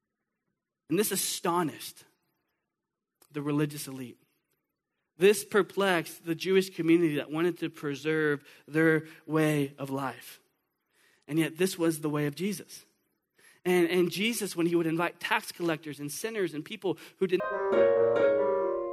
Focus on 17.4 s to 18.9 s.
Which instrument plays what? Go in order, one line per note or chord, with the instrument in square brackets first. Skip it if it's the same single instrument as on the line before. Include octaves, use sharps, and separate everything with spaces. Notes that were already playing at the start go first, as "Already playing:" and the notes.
Already playing: [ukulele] C5 D#5
[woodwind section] G3
[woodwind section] A#2 [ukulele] A#4 C#5
[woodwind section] A#2
[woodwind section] G#2 [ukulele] A#4 C#5
[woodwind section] G3
F4